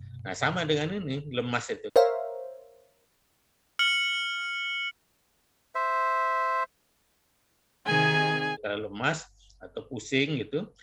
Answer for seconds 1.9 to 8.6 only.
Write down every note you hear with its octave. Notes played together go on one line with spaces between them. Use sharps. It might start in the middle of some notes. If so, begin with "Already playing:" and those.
A#4 C5 C#5 E5 F5
F6 C#7 F#7
C5 E5
C3 D#3 G#4 G#5